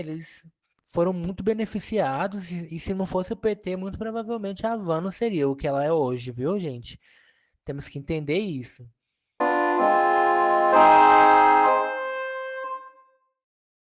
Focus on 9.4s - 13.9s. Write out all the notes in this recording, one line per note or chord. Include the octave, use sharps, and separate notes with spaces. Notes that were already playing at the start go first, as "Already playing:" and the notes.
Already playing: B3 D4 F4
G#3 C4 F4
C4 D#4 G#4 C5
C5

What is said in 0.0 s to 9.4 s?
Eles foram muito beneficiados e, e se não fosse o PT, muito provavelmente a Avan não seria o que ela é hoje, viu, gente? Temos que entender isso.